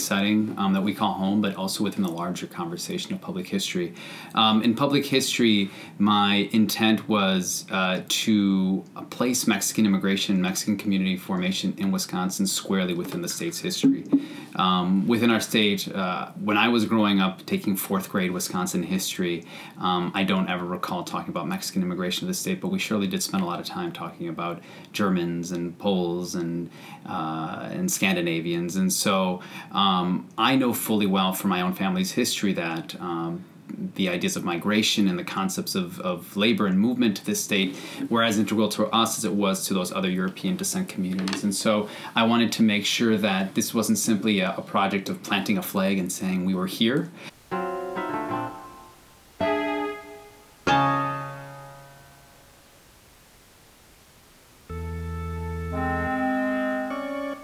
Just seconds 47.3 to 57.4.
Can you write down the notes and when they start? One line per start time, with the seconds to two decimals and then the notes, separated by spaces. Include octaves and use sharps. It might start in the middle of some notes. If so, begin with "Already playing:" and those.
47.51 F#3 C4 F4
47.96 B3 D#4 F4 E5
48.09 D3 A3
48.29 A#2 C4 D4
49.41 D4 G#4 E5
50.67 C#3 C#5 D#5 G#5 A5 F6
54.70 E2 A4
55.72 G#3 C4
56.90 C#4 D5 C#6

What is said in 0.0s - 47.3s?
setting um, that we call home, but also within the larger conversation of public history. Um, in public history, my intent was uh, to place Mexican immigration, Mexican community formation in Wisconsin squarely within the state's history. Um, within our state, uh, when I was growing up taking fourth grade Wisconsin history, um, I don't ever recall talking about Mexican immigration to the state, but we surely did spend a lot of time talking about Germans and Poles and uh, and Scandinavians, and so um, I know fully well from my own family's history that um, the ideas of migration and the concepts of, of labor and movement to this state were as integral to us as it was to those other European descent communities. And so I wanted to make sure that this wasn't simply a, a project of planting a flag and saying we were here,